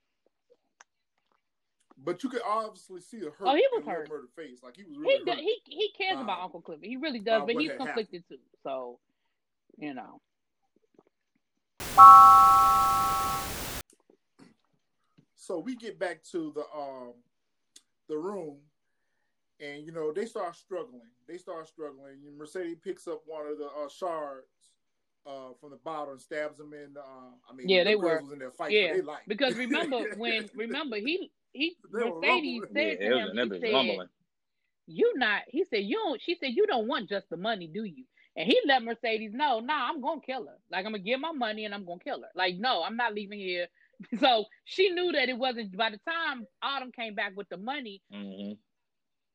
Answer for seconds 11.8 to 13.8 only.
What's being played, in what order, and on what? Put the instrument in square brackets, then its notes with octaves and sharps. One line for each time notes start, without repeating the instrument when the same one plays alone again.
[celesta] G5 C#6 E6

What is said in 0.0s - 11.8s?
But you could obviously see the hurt. Oh, he was hurt. Murder face, like he was He really do- hurt. he he cares about Uncle Clifford. He really does, but he's had happened. conflicted too. So, you know.